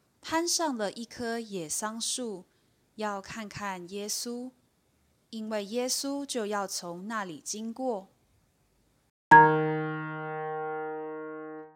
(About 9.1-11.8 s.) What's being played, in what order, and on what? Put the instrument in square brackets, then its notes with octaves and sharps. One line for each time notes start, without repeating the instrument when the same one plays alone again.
[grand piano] D#3 [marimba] A#5 G#6